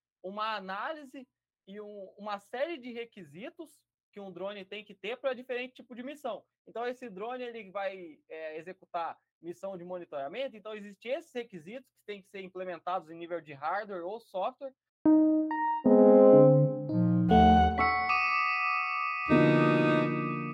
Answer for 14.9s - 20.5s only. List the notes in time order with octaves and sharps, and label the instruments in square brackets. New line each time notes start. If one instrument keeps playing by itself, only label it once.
[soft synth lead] D#4
A#5
[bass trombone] G#3 [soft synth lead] B3 [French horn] C4
[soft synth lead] D3
[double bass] A#2 F3 [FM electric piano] D#4
[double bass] D#2 [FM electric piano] A3 [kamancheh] F#5
[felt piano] F#5 C#6 E6 [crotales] B6 C#7
[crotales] D6 D#6 D#7
[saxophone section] B2 D#4 [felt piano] D3 F3 A#3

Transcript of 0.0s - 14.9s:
uma análise e um, uma série de requisitos que um drone tem que ter para diferente tipo de missão. Então, esse drone ele vai é, executar missão de monitoramento. Então, existem esses requisitos que têm que ser implementados em nível de hardware ou software